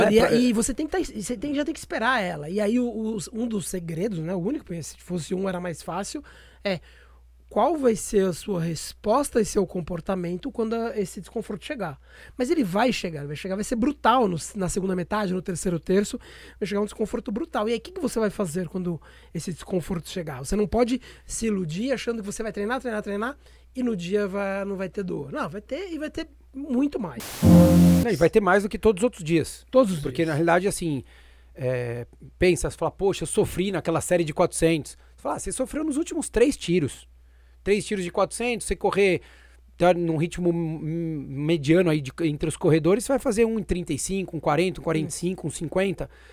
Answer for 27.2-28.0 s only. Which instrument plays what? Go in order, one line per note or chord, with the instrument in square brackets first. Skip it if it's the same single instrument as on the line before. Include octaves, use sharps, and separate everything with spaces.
[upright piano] F2 D#3 C4 [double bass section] F3